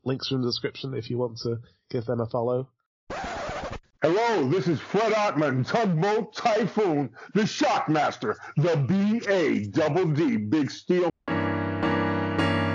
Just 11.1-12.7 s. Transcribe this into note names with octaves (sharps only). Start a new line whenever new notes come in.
G2 E3 A#3 C#4
G2 E3 A#3 C#4
G2 E3 A#3 C#4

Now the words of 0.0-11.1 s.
Links are in the description if you want to give them a follow. Hello, this is Fred Ottman, Tugboat Typhoon, the Shockmaster, the B-A double D, Big Steel